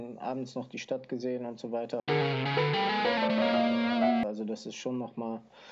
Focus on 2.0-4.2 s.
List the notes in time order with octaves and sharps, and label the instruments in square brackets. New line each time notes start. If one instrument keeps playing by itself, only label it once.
[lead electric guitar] D3 [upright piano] G#4 A#4
[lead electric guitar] C#3
C3
C#3
[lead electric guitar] D3 [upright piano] A4 B4
[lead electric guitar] G3
G#3
[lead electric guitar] A#3 [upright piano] B4 C#5
[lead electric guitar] A3
[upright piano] C5 D5
[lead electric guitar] A3
[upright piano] C#5 D#5
[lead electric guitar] A#3
[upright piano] D#5 F5
E5 F#5